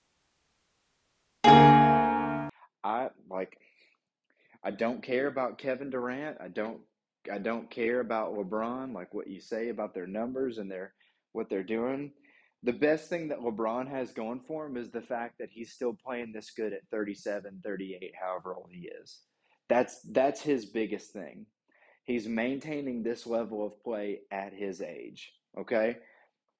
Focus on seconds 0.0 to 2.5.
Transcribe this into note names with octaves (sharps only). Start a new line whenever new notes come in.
D2 A#3 G#4 A#4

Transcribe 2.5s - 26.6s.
I like. I don't care about Kevin Durant. I don't I don't care about LeBron, like what you say about their numbers and their what they're doing. The best thing that LeBron has going for him is the fact that he's still playing this good at 37, 38, however old he is. That's that's his biggest thing. He's maintaining this level of play at his age, okay?